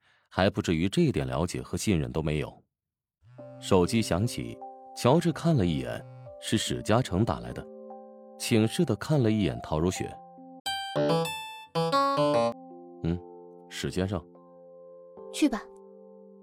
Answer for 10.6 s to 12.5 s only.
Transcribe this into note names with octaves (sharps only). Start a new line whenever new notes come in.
G5
D2
E3
A5
E3
C#4
D3
A#2